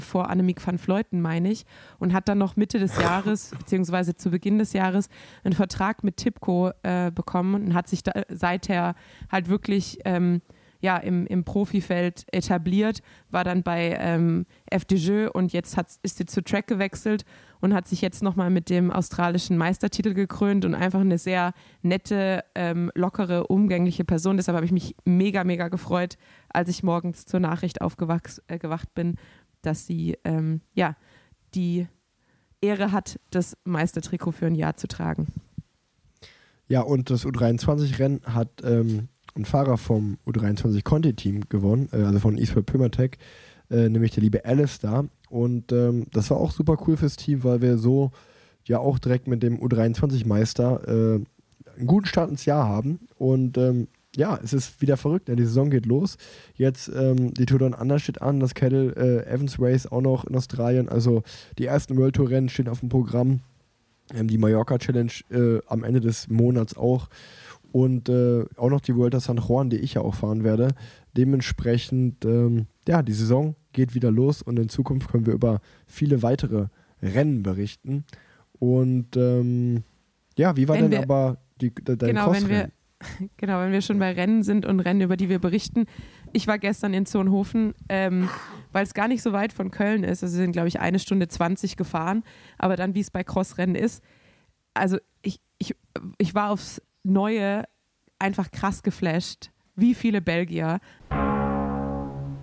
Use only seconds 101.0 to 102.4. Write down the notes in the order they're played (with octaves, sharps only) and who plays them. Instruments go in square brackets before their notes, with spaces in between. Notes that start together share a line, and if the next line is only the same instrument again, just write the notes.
[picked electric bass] C#2 C#3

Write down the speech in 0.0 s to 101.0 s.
vor Annemiek van Vleuten, meine ich, und hat dann noch Mitte des Jahres, beziehungsweise zu Beginn des Jahres, einen Vertrag mit Tipco äh, bekommen und hat sich da seither halt wirklich ähm, ja, im, im Profifeld etabliert, war dann bei ähm, FDJ und jetzt hat, ist sie zu Track gewechselt und hat sich jetzt nochmal mit dem australischen Meistertitel gekrönt und einfach eine sehr nette, ähm, lockere, umgängliche Person. Deshalb habe ich mich mega, mega gefreut, als ich morgens zur Nachricht aufgewacht äh, bin, dass sie ähm, ja, die Ehre hat, das Meistertrikot für ein Jahr zu tragen. Ja, und das U23-Rennen hat ähm, ein Fahrer vom U23 Conti-Team gewonnen, äh, also von Eastwood Primatech, äh, nämlich der liebe Alistair. Und ähm, das war auch super cool fürs Team, weil wir so ja auch direkt mit dem U23-Meister äh, einen guten Start ins Jahr haben. Und ähm, ja, es ist wieder verrückt. Ja, die Saison geht los. Jetzt ähm, die Tour Down Under steht an, das Kettle äh, Evans Race auch noch in Australien. Also die ersten World Tour Rennen stehen auf dem Programm. Ähm, die Mallorca Challenge äh, am Ende des Monats auch. Und äh, auch noch die Vuelta San Juan, die ich ja auch fahren werde. Dementsprechend, ähm, ja, die Saison geht wieder los und in Zukunft können wir über viele weitere Rennen berichten. Und ähm, ja, wie war Wenn denn wir- aber die, de, dein Genau, wenn wir, genau, wenn wir schon bei Rennen sind und Rennen, über die wir berichten. Ich war gestern in Zonhofen, ähm, weil es gar nicht so weit von Köln ist. Also sind, glaube ich, eine Stunde 20 gefahren. Aber dann, wie es bei Crossrennen ist, also ich, ich, ich war aufs Neue einfach krass geflasht, wie viele Belgier